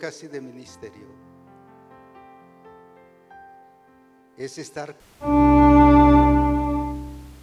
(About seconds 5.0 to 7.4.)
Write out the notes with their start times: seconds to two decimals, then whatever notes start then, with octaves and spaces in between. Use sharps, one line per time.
5.24 C2 D4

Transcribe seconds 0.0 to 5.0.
casi de ministerio, es estar